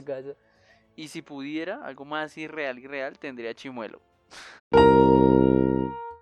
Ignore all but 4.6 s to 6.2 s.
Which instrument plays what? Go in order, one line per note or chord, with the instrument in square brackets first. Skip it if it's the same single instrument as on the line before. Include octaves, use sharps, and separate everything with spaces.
[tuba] C2 [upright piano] A#4 A#5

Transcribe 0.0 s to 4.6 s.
casa. Y si pudiera, algo más irreal, irreal, tendría chimuelo.